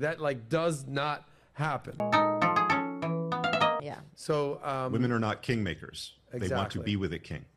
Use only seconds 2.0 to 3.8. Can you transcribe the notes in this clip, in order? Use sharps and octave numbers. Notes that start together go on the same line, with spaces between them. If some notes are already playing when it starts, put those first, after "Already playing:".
Already playing: A#2 G#3 C#5
D#4 A4
F3 A4
G#4
C#4 A4
E3
B3
F5
E5
A#3 D#5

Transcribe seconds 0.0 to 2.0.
That like does not happen.